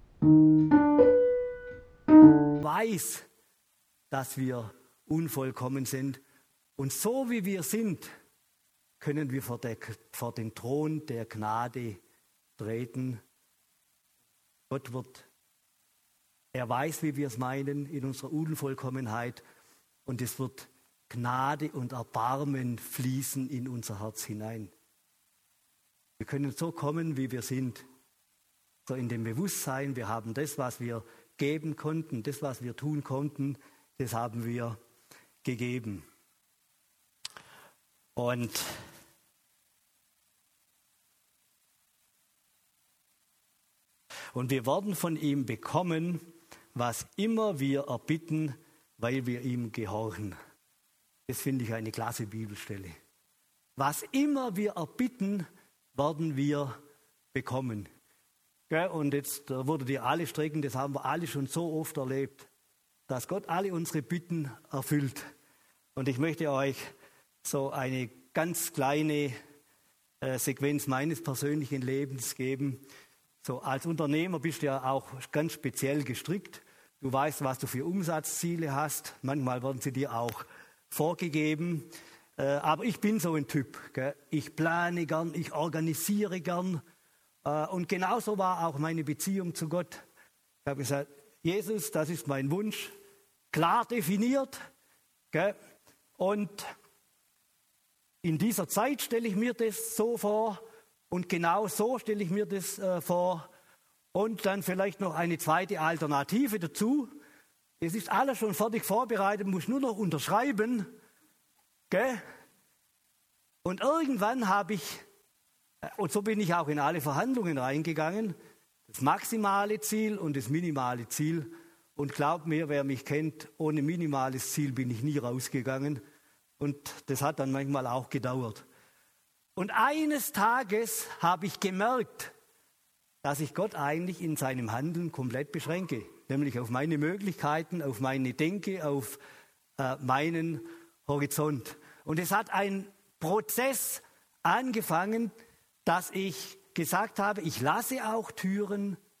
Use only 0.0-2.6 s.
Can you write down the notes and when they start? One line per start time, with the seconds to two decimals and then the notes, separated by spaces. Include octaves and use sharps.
0.22 D#3
0.71 D4
0.99 B4
2.08 D#4
2.22 D3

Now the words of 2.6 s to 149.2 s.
weiß, dass wir unvollkommen sind. Und so wie wir sind, können wir vor, der, vor den Thron der Gnade treten. Gott wird, er weiß, wie wir es meinen in unserer Unvollkommenheit. Und es wird Gnade und Erbarmen fließen in unser Herz hinein. Wir können so kommen, wie wir sind so in dem Bewusstsein, wir haben das, was wir geben konnten, das, was wir tun konnten, das haben wir gegeben. Und Und wir werden von ihm bekommen, was immer wir erbitten, weil wir ihm gehorchen. Das finde ich eine klasse Bibelstelle. Was immer wir erbitten, werden wir bekommen. Und jetzt wurde die alle strecken, das haben wir alle schon so oft erlebt, dass Gott alle unsere Bitten erfüllt. Und ich möchte euch so eine ganz kleine äh, Sequenz meines persönlichen Lebens geben. So als Unternehmer bist du ja auch ganz speziell gestrickt. Du weißt, was du für Umsatzziele hast. Manchmal werden sie dir auch vorgegeben. Äh, aber ich bin so ein Typ. Ich plane gern, ich organisiere gern. Äh, und genauso war auch meine Beziehung zu Gott. Ich habe gesagt, Jesus, das ist mein Wunsch, klar definiert. Und in dieser Zeit stelle ich mir das so vor und genau so stelle ich mir das äh, vor. Und dann vielleicht noch eine zweite Alternative dazu. Es ist alles schon fertig vorbereitet, muss nur noch unterschreiben. Und irgendwann habe ich und so bin ich auch in alle Verhandlungen reingegangen. Das maximale Ziel und das minimale Ziel. Und glaubt mir, wer mich kennt, ohne minimales Ziel bin ich nie rausgegangen. Und das hat dann manchmal auch gedauert. Und eines Tages habe ich gemerkt, dass ich Gott eigentlich in seinem Handeln komplett beschränke. Nämlich auf meine Möglichkeiten, auf meine Denke, auf äh, meinen Horizont. Und es hat ein Prozess angefangen, dass ich gesagt habe, ich lasse auch Türen